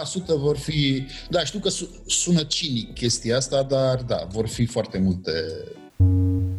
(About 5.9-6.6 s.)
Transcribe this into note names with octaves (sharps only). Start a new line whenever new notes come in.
F#2